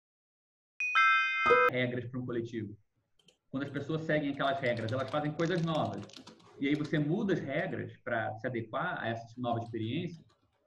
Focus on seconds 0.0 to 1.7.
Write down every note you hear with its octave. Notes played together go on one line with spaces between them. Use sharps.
D#7
E6 G6 C7
B4 D#6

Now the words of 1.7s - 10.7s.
regras para um coletivo. Quando as pessoas seguem aquelas regras, elas fazem coisas novas. E aí você muda as regras para se adequar a essa nova experiência.